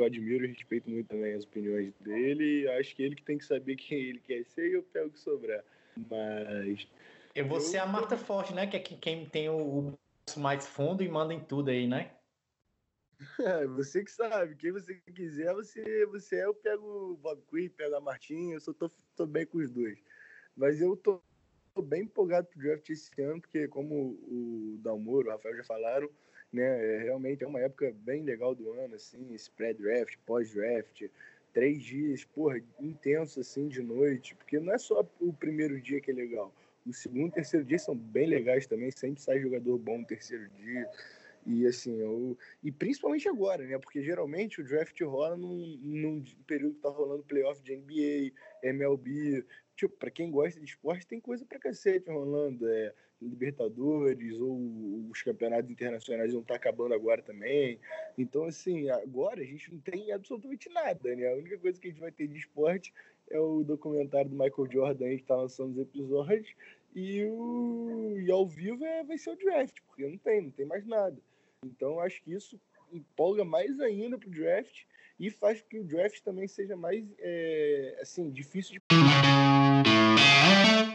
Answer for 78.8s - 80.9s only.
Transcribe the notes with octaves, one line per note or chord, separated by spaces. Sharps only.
E3
C#3
D3
C#3
C#3
A2
C#3
G3
A3